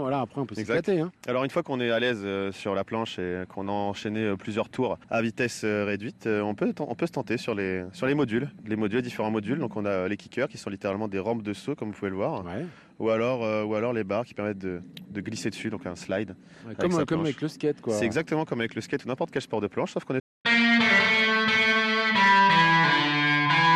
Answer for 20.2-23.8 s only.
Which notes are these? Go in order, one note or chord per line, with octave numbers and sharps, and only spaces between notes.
A#3
A3
G3
A3
A3
G3
E3
D3
E3